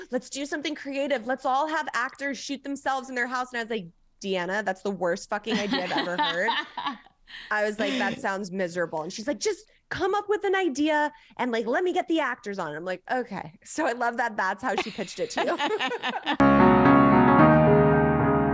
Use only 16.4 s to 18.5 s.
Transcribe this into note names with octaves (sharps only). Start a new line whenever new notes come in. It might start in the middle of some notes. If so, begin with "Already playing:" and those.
Already playing: C#2 C#4
B2 F#3
C#2 C#4
B2 F#3
C#4
D#2 D#3 D#4
C#3 G#3
D#2
C#3 G#3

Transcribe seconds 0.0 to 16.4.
Let's do something creative. Let's all have actors shoot themselves in their house. And I was like, Deanna, that's the worst fucking idea I've ever heard. I was like, that sounds miserable. And she's like, just come up with an idea and like, let me get the actors on. I'm like, okay. So I love that that's how she pitched it to you.